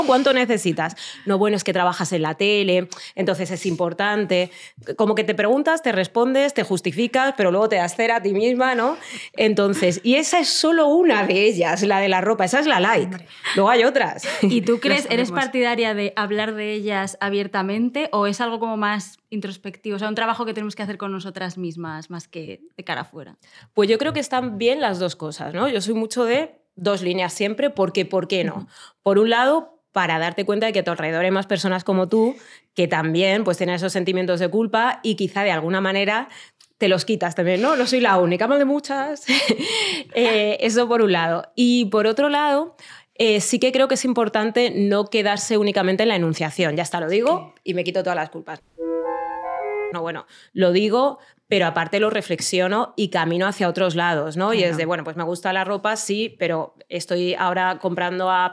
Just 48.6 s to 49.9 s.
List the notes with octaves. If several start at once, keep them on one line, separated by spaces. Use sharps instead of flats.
E4 B4
C5 G#5 A5
C5 F5 F#5 B5
G#4